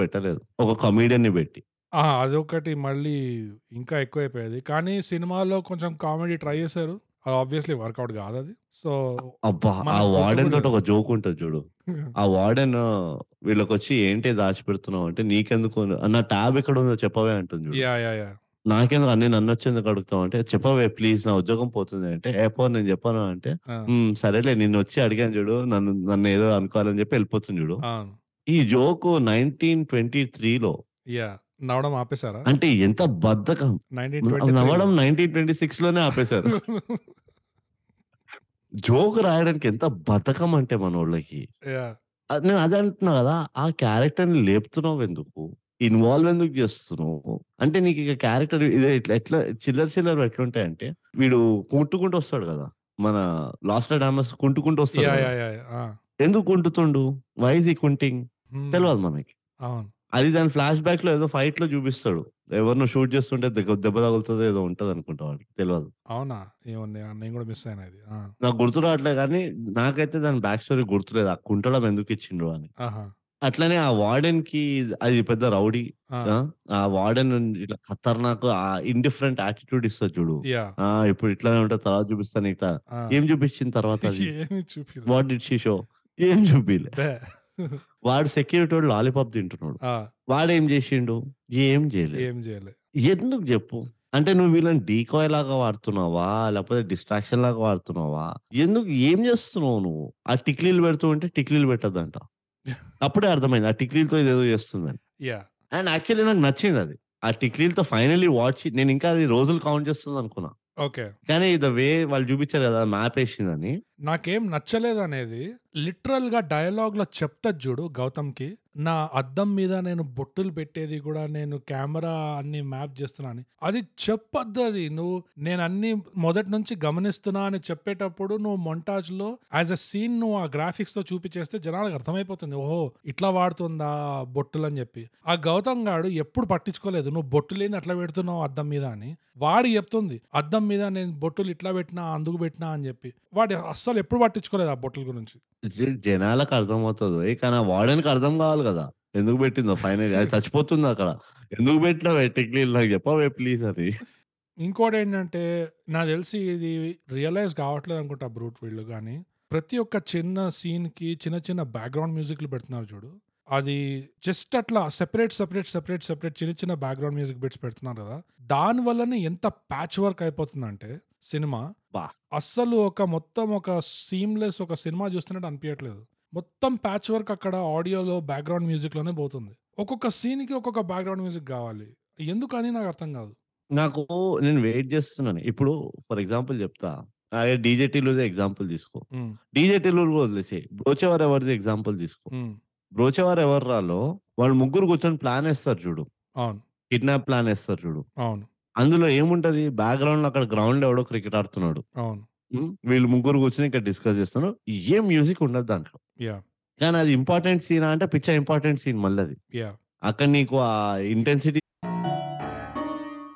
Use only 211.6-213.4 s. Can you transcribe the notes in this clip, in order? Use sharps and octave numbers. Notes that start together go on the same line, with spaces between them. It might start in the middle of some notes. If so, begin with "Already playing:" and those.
A#1 F3 A#5
D3 E4 F#5
A1 D2
D4 D#4 D5 C#6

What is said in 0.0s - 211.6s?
పెట్టలేదు. ఒక కమెడియన్‌ని పెట్టి. అదొకటి మళ్ళీ ఇంకా ఎక్కువైపోయేది. కానీ సినిమాలో కొంచెం కామెడీ ట్రై చేశారు. అది ఆబ్వియస్‌లీ వర్కౌట్ కాదది. సో, అబ్బా! ఆ వార్డెన్ తోటి ఒక జోక్ ఉంటది చూడు. ఆ వార్డెన్ వీళ్ళకొచ్చి ఏంటి దాచిపెడుతున్నావు అంటే నీకెందుకు నా ట్యాబ్ ఎక్కడుందో చెప్పవే అంటుంది! యాహ్! యాహ్! నాకెందుకు అన్ని నన్నొచ్చేందుకు అడుగుతావు అంటే చెప్పవే ప్లీజ్ నా ఉద్యోగం పోతుంది అంటే ఏ పో నేను చెప్పను అంటే. సరేలే నిన్నొచ్చి అడిగాను చూడు. నన్ను నన్నేదో అనుకోవాలని చెప్పి వెళ్ళిపోతుంది చూడు. ఈ జోక్ 1923లో యాహ్! నవ్వడం ఆపేసారా? అంటే ఎంత బద్ధకం. 1923 నవ్వడం 1926లోనే ఆపేశారు. జోక్ రాయడానికి ఎంత బద్ధకం అంటే మనోళ్ళకి. యాహ్! అది నేను అదే అంటున్నా కదా! ఆ క్యారెక్టర్‌ని లేపుతున్నావెందుకు? ఇన్వాల్వ్ ఎందుకు చేస్తున్నావు? అంటే నీకు ఇక క్యారెక్టర్ ఇదే ఇట్లా ఎట్లా చిల్లర చిల్లరవి ఎట్లుంటాయంటే వీడు కుంటుకుంటూ వస్తాడు కదా! మన లాస్ట్రాడామస్ కుంటుకుంటూ వస్తాడు! ఎందుకు కుంటుతుండు? వై ఈస్ హి కుంటింగ్? హ్మ్. తెలవదు మనకి. అది దాని ఫ్లాష్ బ్యాక్‌లో ఏదో ఫైట్‌లో చూపిస్తాడు. ఎవరినో షూట్ చేస్తుంటే దెబ్బ తగులుతదో ఏదో ఉంటదనుకుంటా వాడికి. తెలవదు. అవునా? నేను కూడా మిస్ అయినా! నాకు గుర్తు రావట్లేదు గానీ నాకైతే దాని బ్యాక్ స్టోరీ గుర్తులేదు. ఆ కుంటడం ఎందుకు ఇచ్చిండ్రు అని. అట్లనే ఆ వార్డెన్‌కి అది పెద్ద రౌడీ. ఆ! వార్డెన్ ఇట్లా ఖతర్నాక్ ఆ ఇండిఫరెంట్ యాటిట్యూడ్ ఇస్తది చూడు. ఇప్పుడు ఇట్లనే ఉంటది తర్వాత చూపిస్తా నీకు త ఆ! ఏం చూపించిన తర్వాత. What did she show? ఏం చూపియలే. బే. వాడు లాలీపాప్ తింటున్నాడు. వాడేం చేసిండు? ఏం చేయలేదు. ఏం చేయలే. ఎందుకు చెప్పు? అంటే నువ్వు వీళ్ళని డీకాయ్ లాగా వాడుతున్నావా? లేకపోతే డిస్ట్రాక్షన్ లాగా వాడుతున్నావా? ఎందుకు ఏం చేస్తున్నావు నువ్వు? ఆ టిక్లీలు పెడుతూ ఉంటే టిక్లీలు పెట్టొద్దంట. అప్పుడే అర్థమైంది. ఆ టిక్లీలతో ఇదేదో చేస్తుందని. అండ్ యాక్చువల్లీ నాకు నచ్చిందది. ఆ టిక్లీలతో ఫైనల్లీ వాచ్ నేను ఇంకా అది రోజులు కౌంట్ చేస్తుందనుకున్నా. ఓకే. కానీ ద వే వాళ్ళు చూపించారు కదా! మ్యాప్ ఏసిందని. నాకేం నచ్చలేదనేది లిటరల్‌గా డయలాగ్‌లో చెప్తా చూడు గౌతమ్‌కి. నా అద్దం మీద నేను బొట్టులు పెట్టేది కూడా నేను కెమెరా అన్ని మ్యాప్ చేస్తున్నా అని. అది చెప్పొద్దు అది. నువ్వు నేను అన్ని మొదటి నుంచి గమనిస్తున్నా అని చెప్పేటప్పుడు నువ్వు మొంటాజ్‌లో యాస్ ఎ సీన్ నువ్వు ఆ గ్రాఫిక్స్‌తో చూపించేస్తే జనాలకు అర్థమైపోతుంది. ఓహో! ఇట్లా వాడుతుందా బొట్టులని చెప్పి. ఆ గౌతమ్ గాడు ఎప్పుడు పట్టించుకోలేదు. నువ్వు బొట్టులేంది అట్లా పెడుతున్నావు అద్దం మీద అని. వాడు చెప్తుంది. అద్దం మీద నేను బొట్టులు ఇట్లా పెట్టినా, అందుకు పెట్టినా అని చెప్పి. వాడు అస్సలు ఎప్పుడు పట్టించుకోలేదు ఆ బొట్టుల గురించి. జ జనాలకు అర్థమవుతది. కానీ ఆ వార్డెన్‌కి అర్థం కావాలి కదా! ఎందుకు పెట్టిందో ఫైనల్గా అది చచ్చిపోతుంది అక్కడ. ఎందుకు పెట్టినావే టిక్లీలు నాకు చెప్పవే ప్లీజ్ అని. ఇంకోటేంటంటే నాకు తెలిసి ఇది రియలైజ్ కావట్లేదు అనుకుంటా బ్రూట్ వీళ్ళు గానీ. ప్రతి ఒక్క చిన్న సీన్‌కి చిన్న చిన్న బ్యాక్‌గ్రౌండ్ మ్యూజిక్‌లు పెడుతున్నారు చూడు. అది జస్ట్ అట్లా సెపరేట్, సెపరేట్, సెపరేట్, సెపరేట్ చిన్న చిన్న బ్యాక్‌గ్రౌండ్ మ్యూజిక్ బిట్స్ పెడుతున్నారు కదా! దాని వల్లనే ఎంత ప్యాచ్ వర్క్ అయిపోతుందంటే సినిమా. అబ్బా! అస్సలు ఒక మొత్తం ఒక సీమ్‌లెస్ ఒక సినిమా చూస్తున్నట్టు అనిపియట్లేదు. మొత్తం ప్యాచ్ వర్క్ అక్కడ ఆడియోలో బ్యాక్‌గ్రౌండ్ మ్యూజిక్‌లోనే పోతుంది. ఒక్కొక్క సీన్‌కి ఒక్కొక్క బ్యాక్‌గ్రౌండ్ మ్యూజిక్ కావాలి. ఎందుకని నాకు అర్థం కాదు. నాకు నేను వెయిట్ చేస్తున్నాను. ఇప్పుడు ఫర్ ఎగ్జాంపుల్ చెప్తా. అదే 'డీజే టిల్లుదే' ఎగ్జాంపుల్ తీసుకో. హ్మ్. 'డీజే టిల్లు' వదిలేసేయి. 'బ్రోచేవారు ఎవరిది' ఎగ్జాంపుల్ తీసుకో. 'బ్రోచేవారు ఎవర్రా'లో వాళ్ళు ముగ్గురు కూర్చొని ప్లాన్ ఏస్తారు చూడు. అవును. కిడ్నాప్ ప్లాన్ ఏస్తారు చూడు. అవును. అందులో ఏముంటది బ్యాక్‌గ్రౌండ్‌లో అక్కడ గ్రౌండ్‌లో ఎవడో క్రికెట్ ఆడుతున్నాడు. అవును. వీళ్ళు ముగ్గురు కూర్చొని ఇక్కడ డిస్కస్ చేస్తున్నారు. ఏం మ్యూజిక్ ఉండదు దాంట్లో. కానీ అది ఇంపార్టెంట్ సీనా అంటే పిచ్చ ఇంపార్టెంట్ సీన్ మళ్ళది. యాహ్! అక్కడ నీకు ఆ ఇంటెన్సిటీ